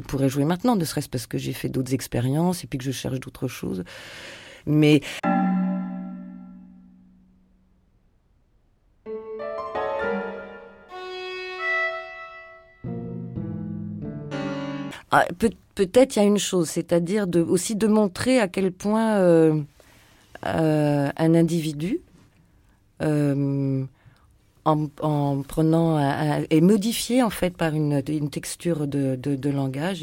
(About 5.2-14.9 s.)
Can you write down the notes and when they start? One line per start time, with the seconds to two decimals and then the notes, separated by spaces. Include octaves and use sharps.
5.23 F#3 A#3 B3 D4 D5 G5
9.06 A3
9.39 D5 E5
9.58 C6
9.75 A4 C#5 D#5 F#5 G#5 A5
9.99 G3 A#4 F6 A6
10.91 F#4
11.59 E5
12.84 B2 F3 A#3
13.36 G#2 E3
14.02 D3 A3
14.31 G3 C#4 D4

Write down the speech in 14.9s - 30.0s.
ah, peut- peut-être il y a une chose, c'est-à-dire de aussi de montrer à quel point euh, euh, un individu euh, en, en prenant un, un- est modifié en fait par une, une texture de, de, de langage,